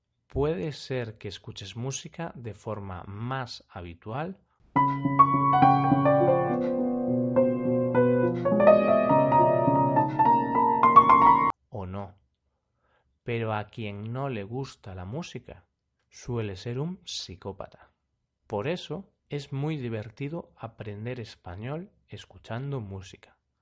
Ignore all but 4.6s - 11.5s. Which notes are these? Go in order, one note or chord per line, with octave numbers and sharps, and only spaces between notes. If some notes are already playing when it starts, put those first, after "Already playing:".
C#3 B5
C#3
C#6
C#3
F#5
C#3 G5
G5
C#3
D5
F3
C5
B3
B3
B2
B2 C5
B2
B2 B4
F3
C#5
G#3
D5
D#5
B3
E5
C#3 A#5
A#5
F3
C#3
A#5
D#4 A5
A5
A#3 A#5
A#3 B5
A#3 C6
C#6
C6
A#3
A#5
B5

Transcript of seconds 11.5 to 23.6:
o no. Pero a quien no le gusta la música suele ser un psicópata. Por eso es muy divertido aprender español escuchando música.